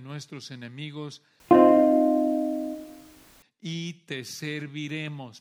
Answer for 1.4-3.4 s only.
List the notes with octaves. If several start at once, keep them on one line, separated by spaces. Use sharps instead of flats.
C4 D#4 F4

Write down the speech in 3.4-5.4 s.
y te serviremos.